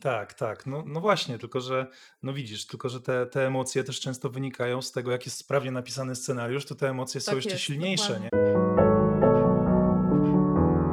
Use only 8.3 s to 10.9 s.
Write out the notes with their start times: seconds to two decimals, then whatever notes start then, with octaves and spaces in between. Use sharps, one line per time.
8.33 G#2 B4
8.55 F#3
8.77 G#1 A4 C#5
9.00 G#1
9.22 B2 A4 C#5
9.44 F#3
9.66 B1
9.90 B1
10.11 D3
10.34 F#3
10.56 E2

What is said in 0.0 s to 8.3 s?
Tak, tak. No, no właśnie, tylko że, no widzisz, tylko że te, te emocje też często wynikają z tego, jak jest sprawnie napisany scenariusz, to te emocje są Tak jeszcze jest, silniejsze, dokładnie.